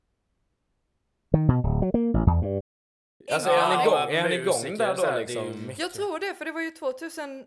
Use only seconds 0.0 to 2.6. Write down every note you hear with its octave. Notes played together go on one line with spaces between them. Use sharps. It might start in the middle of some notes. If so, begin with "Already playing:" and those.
D#3
B2
D1
F#3
A#3
A1
E2
G2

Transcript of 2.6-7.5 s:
Alltså är han Ja, igång, är han musiker, igång där då det liksom? Jag tror det, för det var ju 2000...